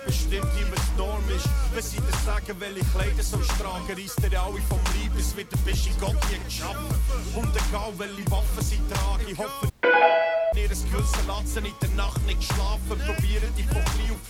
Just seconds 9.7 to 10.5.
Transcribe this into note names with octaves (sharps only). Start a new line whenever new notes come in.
B4
G#5
E5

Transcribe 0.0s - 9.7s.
bestimmt, wie was Norm ist. Wenn sie dir sagen, welche Kleider du tragen, reisst ihr alle vom Leib, bis wieder bist in Gott je geschaffen. Und egal, welche Waffen sie tragen, ich hoffe,